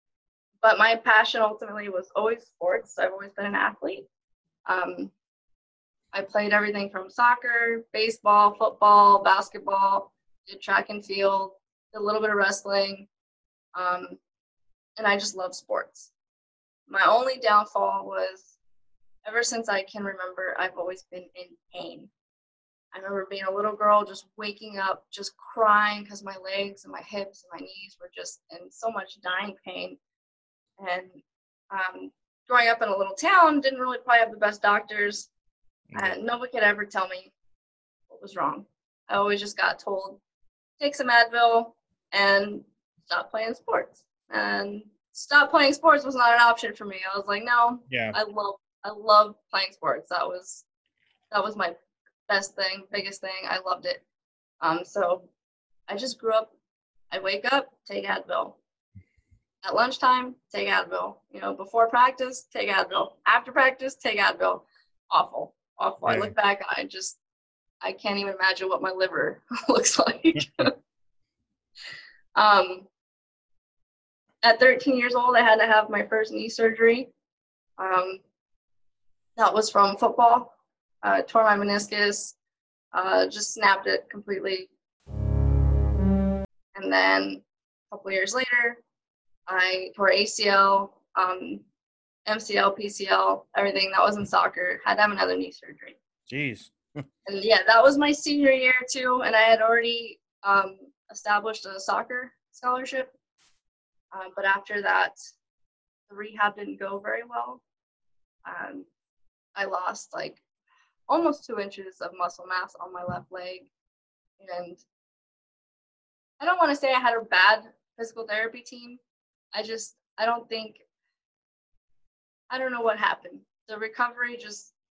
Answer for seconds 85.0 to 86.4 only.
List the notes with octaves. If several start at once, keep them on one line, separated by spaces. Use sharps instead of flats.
C#2 G#2
G3